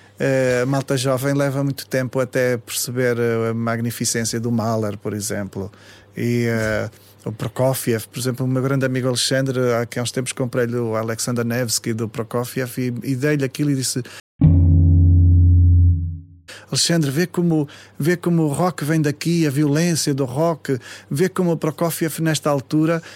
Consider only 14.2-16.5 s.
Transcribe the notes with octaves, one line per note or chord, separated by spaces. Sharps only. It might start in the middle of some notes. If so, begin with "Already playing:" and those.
F2 D#3 C#4